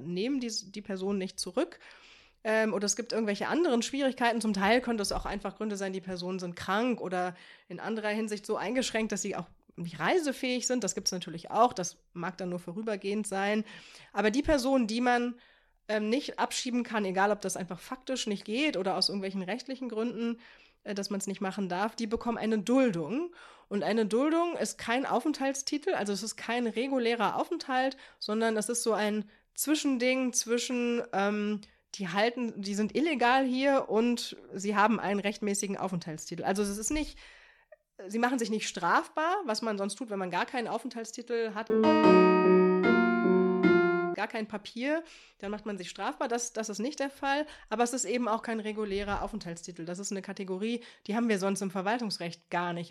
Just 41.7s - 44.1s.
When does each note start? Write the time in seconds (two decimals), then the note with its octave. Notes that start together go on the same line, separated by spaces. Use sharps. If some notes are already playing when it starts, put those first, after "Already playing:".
Already playing: A3
41.84 D#4
42.03 F#3 D#4
42.44 F#3
42.83 A#3 F4
43.24 F#3
43.63 F3 F4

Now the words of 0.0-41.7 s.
nehmen die, die Person nicht zurück. Ähm, oder es gibt irgendwelche anderen Schwierigkeiten. Zum Teil könnte es auch einfach Gründe sein, die Personen sind krank oder in anderer Hinsicht so eingeschränkt, dass sie auch nicht reisefähig sind. Das gibt es natürlich auch. Das mag dann nur vorübergehend sein. Aber die Personen, die man ähm, nicht abschieben kann, egal ob das einfach faktisch nicht geht oder aus irgendwelchen rechtlichen Gründen, äh, dass man es nicht machen darf, die bekommen eine Duldung. Und eine Duldung ist kein Aufenthaltstitel, also es ist kein regulärer Aufenthalt, sondern es ist so ein Zwischending zwischen ähm, die halten, die sind illegal hier und sie haben einen rechtmäßigen Aufenthaltstitel. Also es ist nicht Sie machen sich nicht strafbar, was man sonst tut, wenn man gar keinen Aufenthaltstitel hat,